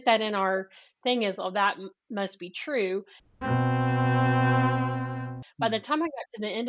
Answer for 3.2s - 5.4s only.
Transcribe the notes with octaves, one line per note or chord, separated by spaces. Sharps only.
B2 C4